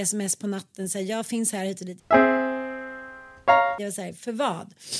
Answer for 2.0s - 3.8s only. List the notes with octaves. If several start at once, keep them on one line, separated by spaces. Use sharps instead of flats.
C4 G#4 E5
C#5 F5 A#5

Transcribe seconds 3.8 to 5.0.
Jag var så här, för vad?